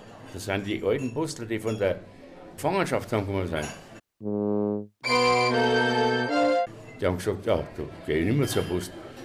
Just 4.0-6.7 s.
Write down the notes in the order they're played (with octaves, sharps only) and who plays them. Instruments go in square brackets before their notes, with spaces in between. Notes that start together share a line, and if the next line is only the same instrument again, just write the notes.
[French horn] G#2
[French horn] B2 [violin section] B3 C6 D7
[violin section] A#3 A4 G6
[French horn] D4 [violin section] C5 F5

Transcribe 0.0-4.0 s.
das sind die alten Postler, die von der Gefangenschaft angekommen sind.